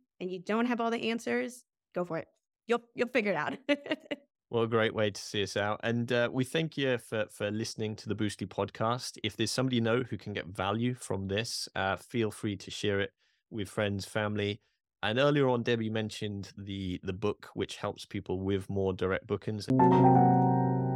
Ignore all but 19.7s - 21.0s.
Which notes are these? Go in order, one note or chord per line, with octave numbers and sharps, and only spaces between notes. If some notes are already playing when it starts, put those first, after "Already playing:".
Already playing: C3
F#3 A5
A#5
C3
G5
F#3 F#5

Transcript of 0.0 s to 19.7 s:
and you don't have all the answers, go for it. You'll, you'll figure it out. Well, a great way to see us out. And uh, we thank you for, for listening to the Boostly podcast. If there's somebody you know who can get value from this, uh, feel free to share it with friends, family. And earlier on, Debbie mentioned the the book which helps people with more direct bookings.